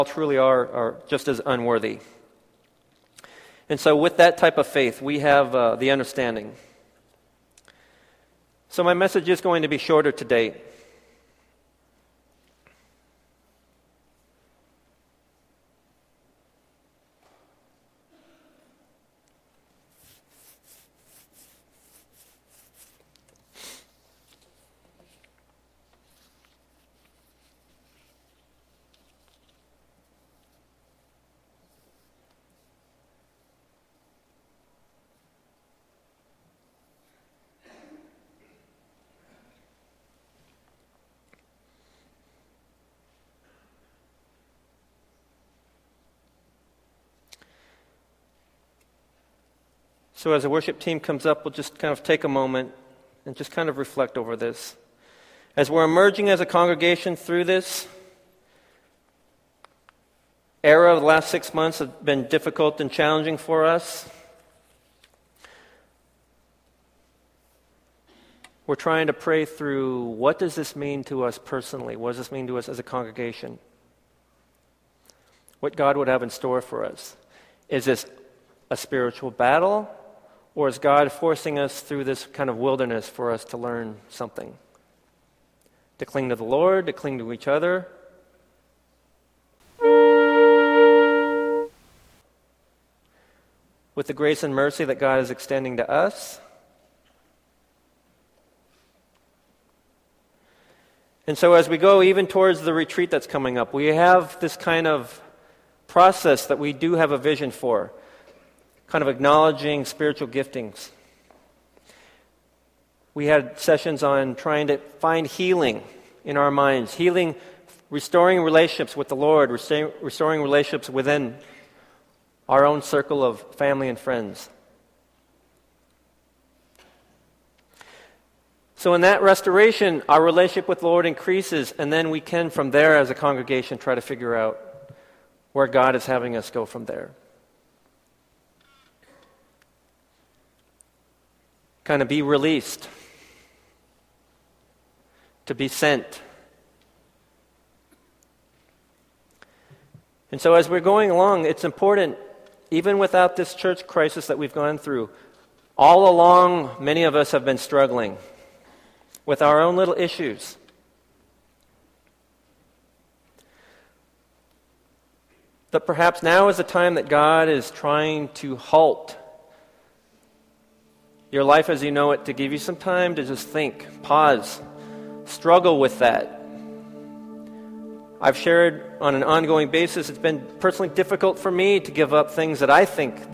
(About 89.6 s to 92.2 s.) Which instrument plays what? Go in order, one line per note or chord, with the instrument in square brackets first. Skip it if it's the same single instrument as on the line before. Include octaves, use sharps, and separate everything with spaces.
[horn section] D4 A#4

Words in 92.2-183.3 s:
With the grace and mercy that God is extending to us. And so, as we go even towards the retreat that's coming up, we have this kind of process that we do have a vision for, kind of acknowledging spiritual giftings. We had sessions on trying to find healing in our minds, healing, restoring relationships with the Lord, restoring relationships within our own circle of family and friends. So, in that restoration, our relationship with the Lord increases, and then we can, from there, as a congregation, try to figure out where God is having us go from there. Kind of be released to be sent. And so, as we're going along, it's important, even without this church crisis that we've gone through, all along, many of us have been struggling with our own little issues. But perhaps now is the time that God is trying to halt your life as you know it, to give you some time to just think, pause, struggle with that. I've shared on an ongoing basis, it's been personally difficult for me to give up things that I think